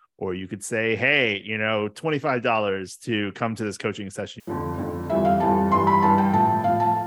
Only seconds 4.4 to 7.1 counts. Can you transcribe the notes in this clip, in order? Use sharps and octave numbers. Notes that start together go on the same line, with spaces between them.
F2 D3 F3
F2 D3 F3
F2 E3 G3 E5
F5
F2 E3 G3 A5
G2 E3 G3 C6
B5
G2 E3 G3 A5
G5
A2 F3 A5
A2 F3 F5
A5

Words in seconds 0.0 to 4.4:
or you could say, hey, you know, $25 to come to this coaching session.